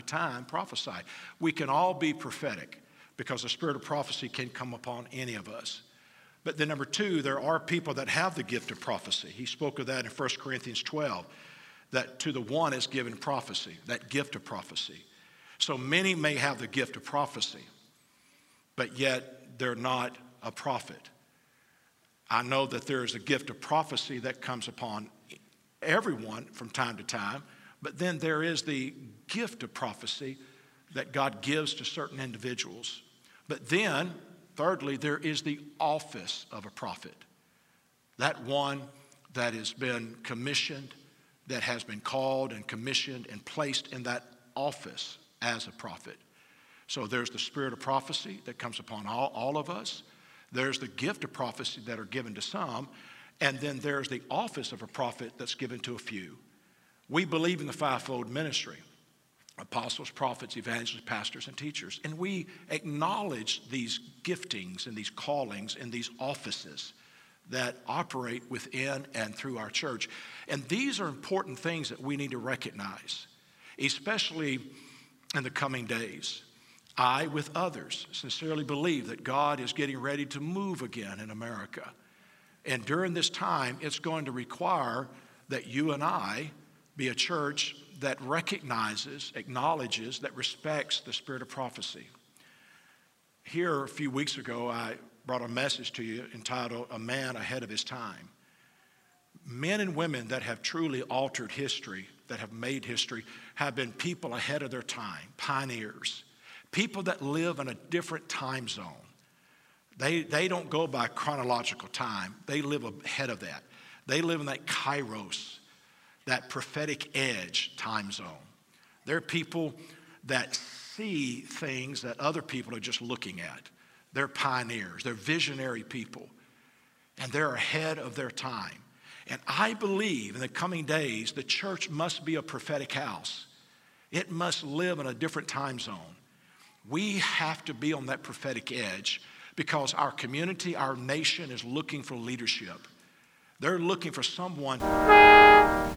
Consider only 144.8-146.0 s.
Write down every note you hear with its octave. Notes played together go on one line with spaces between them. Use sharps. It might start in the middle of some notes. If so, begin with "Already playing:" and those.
Already playing: G3 A#3 D#4
G#4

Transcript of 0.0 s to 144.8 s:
time, prophesy. We can all be prophetic because the spirit of prophecy can come upon any of us. But then, number two, there are people that have the gift of prophecy. He spoke of that in 1 Corinthians 12, that to the one is given prophecy, that gift of prophecy. So many may have the gift of prophecy, but yet they're not a prophet. I know that there is a gift of prophecy that comes upon everyone from time to time, but then there is the gift of prophecy that God gives to certain individuals. But then, thirdly, there is the office of a prophet. That one that has been commissioned, that has been called and commissioned and placed in that office as a prophet. So there's the spirit of prophecy that comes upon all, all of us. There's the gift of prophecy that are given to some, and then there's the office of a prophet that's given to a few. We believe in the fivefold ministry apostles, prophets, evangelists, pastors, and teachers. And we acknowledge these giftings and these callings and these offices that operate within and through our church. And these are important things that we need to recognize, especially in the coming days. I, with others, sincerely believe that God is getting ready to move again in America. And during this time, it's going to require that you and I be a church that recognizes, acknowledges, that respects the spirit of prophecy. Here, a few weeks ago, I brought a message to you entitled A Man Ahead of His Time. Men and women that have truly altered history, that have made history, have been people ahead of their time, pioneers People that live in a different time zone, they, they don't go by chronological time, they live ahead of that. They live in that kairos, that prophetic edge time zone. They're people that see things that other people are just looking at. They're pioneers, they're visionary people, and they're ahead of their time. And I believe in the coming days, the church must be a prophetic house. It must live in a different time zone. We have to be on that prophetic edge because our community, our nation is looking for leadership. They're looking for someone